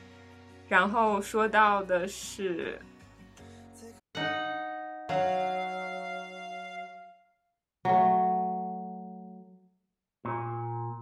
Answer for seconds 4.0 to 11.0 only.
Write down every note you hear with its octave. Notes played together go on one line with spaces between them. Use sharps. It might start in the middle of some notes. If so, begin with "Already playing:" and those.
D#4 F#5
F#3 F5
F#3 A3
A#2